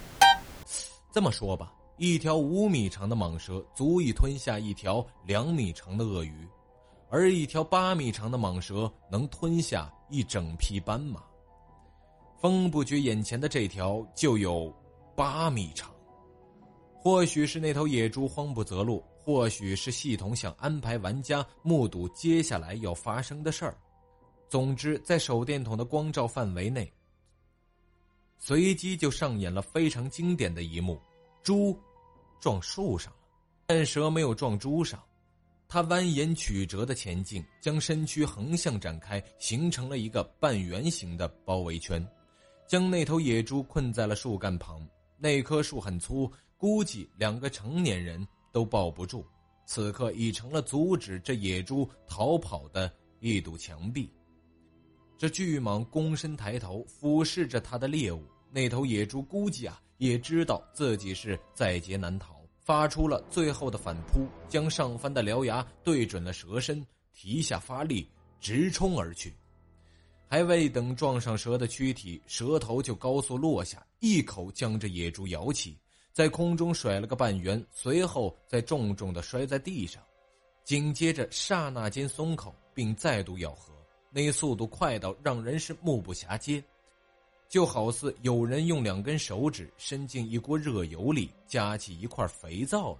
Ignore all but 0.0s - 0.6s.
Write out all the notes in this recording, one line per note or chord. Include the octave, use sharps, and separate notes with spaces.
G5 A#5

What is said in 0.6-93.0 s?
这么说吧，一条五米长的蟒蛇足以吞下一条两米长的鳄鱼。而一条八米长的蟒蛇能吞下一整匹斑马。风不觉眼前的这条就有八米长，或许是那头野猪慌不择路，或许是系统想安排玩家目睹接下来要发生的事儿。总之，在手电筒的光照范围内，随即就上演了非常经典的一幕：猪撞树上了，但蛇没有撞猪上。他蜿蜒曲折的前进，将身躯横向展开，形成了一个半圆形的包围圈，将那头野猪困在了树干旁。那棵树很粗，估计两个成年人都抱不住。此刻已成了阻止这野猪逃跑的一堵墙壁。这巨蟒躬身抬头，俯视着他的猎物。那头野猪估计啊，也知道自己是在劫难逃。发出了最后的反扑，将上翻的獠牙对准了蛇身，提下发力，直冲而去。还未等撞上蛇的躯体，蛇头就高速落下，一口将这野猪咬起，在空中甩了个半圆，随后再重重的摔在地上，紧接着刹那间松口，并再度咬合，那速度快到让人是目不暇接。就好似有人用两根手指伸进一锅热油里，夹起一块肥皂来。